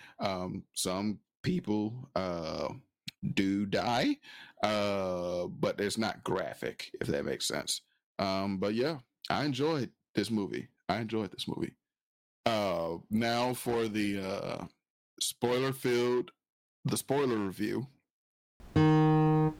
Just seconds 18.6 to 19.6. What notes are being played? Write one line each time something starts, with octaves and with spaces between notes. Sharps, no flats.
D#3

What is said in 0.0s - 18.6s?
Um, some people uh, do die, uh, but it's not graphic, if that makes sense. Um, but yeah, I enjoyed this movie. I enjoyed this movie. Uh, now for the uh, spoiler filled, the spoiler review.